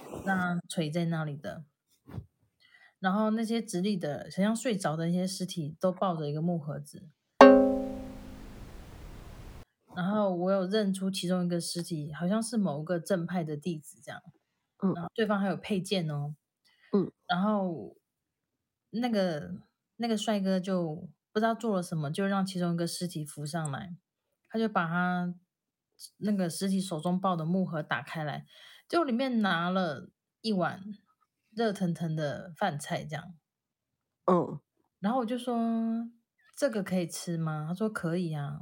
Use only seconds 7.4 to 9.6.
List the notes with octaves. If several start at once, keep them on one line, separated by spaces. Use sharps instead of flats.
G#3 C4 C#5